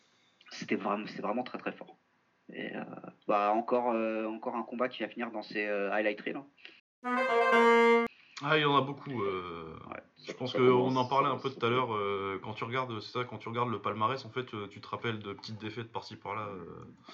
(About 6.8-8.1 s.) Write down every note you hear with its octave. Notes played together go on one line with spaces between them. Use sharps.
B3
C5
A#3
C5
A#3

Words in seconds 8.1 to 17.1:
Ah, il y en a beaucoup. Euh, je pense qu'on en parlait un peu tout à l'heure. Euh, quand tu regardes, c'est ça, quand tu regardes le palmarès, en fait, euh, tu te rappelles de petites défaites par-ci par-là.